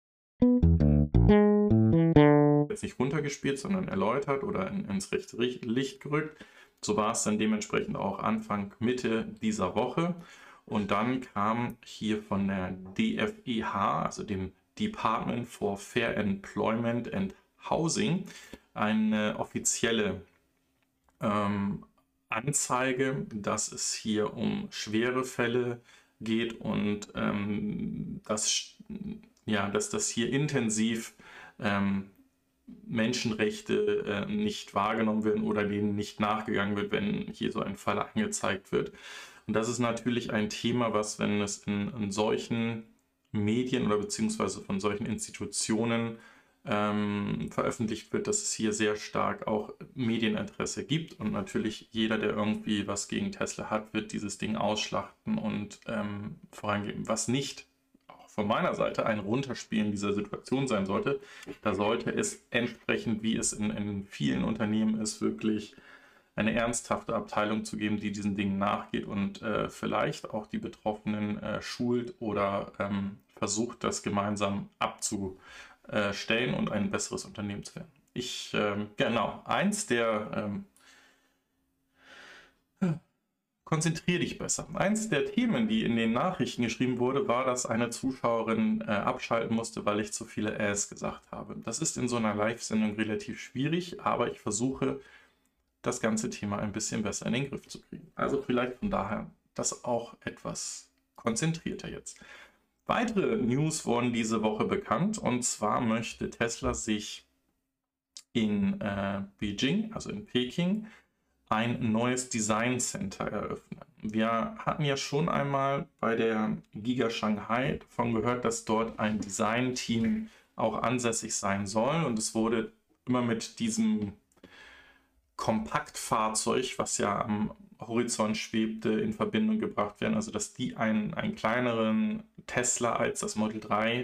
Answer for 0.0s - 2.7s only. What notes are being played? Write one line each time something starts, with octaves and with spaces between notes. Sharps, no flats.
B3
E2
D2
A#1
G#3
A2
E3
D3